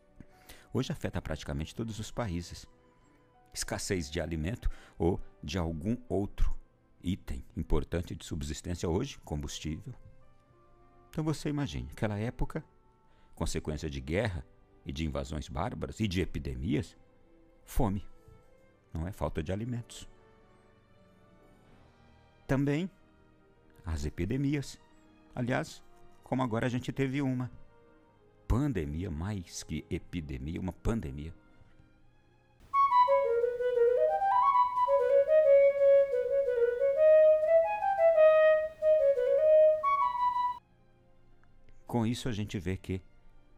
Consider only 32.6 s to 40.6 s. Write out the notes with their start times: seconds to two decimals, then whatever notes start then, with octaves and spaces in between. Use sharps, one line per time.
32.73 C#6
32.90 B5
33.07 C#5
33.24 A#4
33.41 B4
33.58 B4
33.75 A#4
33.86 B4
33.97 D#5
34.08 G5
34.20 G5
34.31 B5
34.42 C#6
34.53 B5
34.76 B5
34.87 C#5
34.98 B4
35.09 C#5
35.27 D#5
35.44 C#5
35.77 C#5
36.11 B4
36.28 C#5
36.45 B4
36.56 A#4
36.62 B4
36.79 C#5
36.95 D#5
37.41 D#5
37.46 E5
37.63 G#5
37.80 G5
37.97 E5
38.14 D#5
38.81 D#5
38.98 C#5
39.15 B4
39.26 C#5
39.38 D#5
39.83 C#6
40.00 B5
40.16 B5
40.34 B5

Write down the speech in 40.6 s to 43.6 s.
Com isso a gente vê que